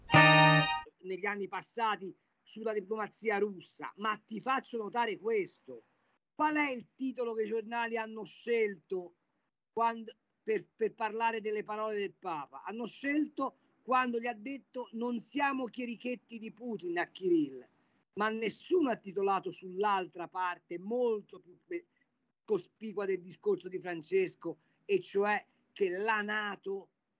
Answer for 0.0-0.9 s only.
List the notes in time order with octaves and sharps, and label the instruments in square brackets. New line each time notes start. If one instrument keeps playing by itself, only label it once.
[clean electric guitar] D#3 D4 D#4 [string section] G5 A#5 D#6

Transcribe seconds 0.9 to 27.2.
negli anni passati sulla diplomazia russa, ma ti faccio notare questo. Qual è il titolo che i giornali hanno scelto quando- per, per parlare delle parole del Papa? Hanno scelto quando gli ha detto non siamo chierichetti di Putin a Kirill, ma nessuno ha titolato sull'altra parte molto più pe- cospicua del discorso di Francesco, e cioè che la Nato